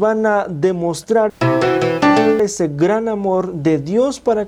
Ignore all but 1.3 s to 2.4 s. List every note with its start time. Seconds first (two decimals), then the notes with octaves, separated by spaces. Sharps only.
1.41 C3 E4
1.61 E3 F#4
1.81 E3
2.02 G3 D4
2.16 A3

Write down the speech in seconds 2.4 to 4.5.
ese gran amor de Dios para